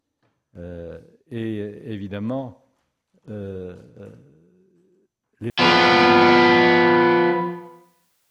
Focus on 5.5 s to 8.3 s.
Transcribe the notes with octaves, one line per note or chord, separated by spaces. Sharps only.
F3 B3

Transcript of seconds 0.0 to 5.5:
euh, et évidemment euh, euh, les